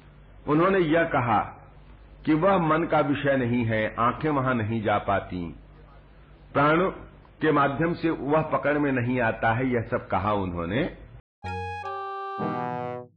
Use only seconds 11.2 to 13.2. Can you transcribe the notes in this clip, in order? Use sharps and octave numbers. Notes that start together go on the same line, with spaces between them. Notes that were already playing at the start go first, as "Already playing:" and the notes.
F#2 A#4 G#5 D#7
G4 C#5 G#5
G#2 B2 D#3 E3